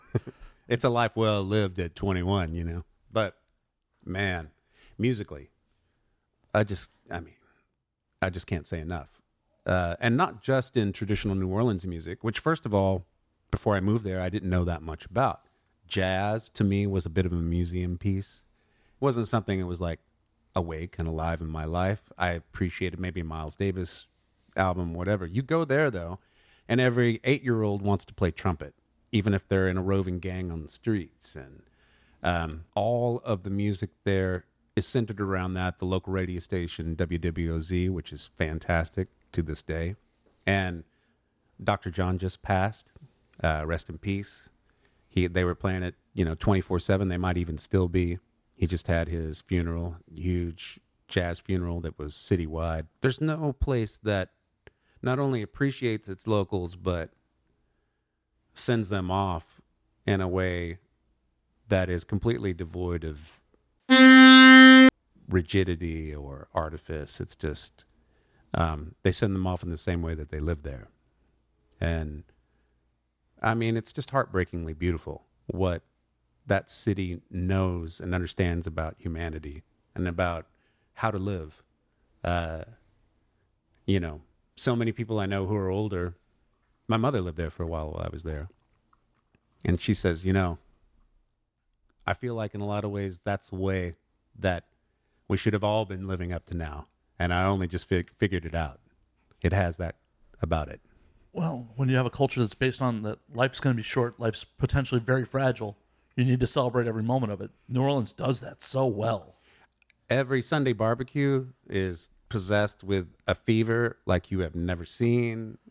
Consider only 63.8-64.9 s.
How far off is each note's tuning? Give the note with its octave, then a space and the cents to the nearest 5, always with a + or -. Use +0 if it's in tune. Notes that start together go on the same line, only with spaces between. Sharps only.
C4 -5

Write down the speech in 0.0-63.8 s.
It's a life well lived at 21, you know. But man, musically, I just, I mean, I just can't say enough. Uh, and not just in traditional New Orleans music, which, first of all, before I moved there, I didn't know that much about. Jazz to me was a bit of a museum piece. It wasn't something that was like awake and alive in my life. I appreciated maybe Miles Davis album, whatever. You go there though, and every eight year old wants to play trumpet, even if they're in a roving gang on the streets. And um, all of the music there is centered around that. The local radio station WWOZ, which is fantastic to this day, and Dr. John just passed. Uh, rest in peace. He they were playing it, you know, twenty four seven. They might even still be. He just had his funeral, huge jazz funeral that was citywide. There's no place that not only appreciates its locals but sends them off in a way that is completely devoid of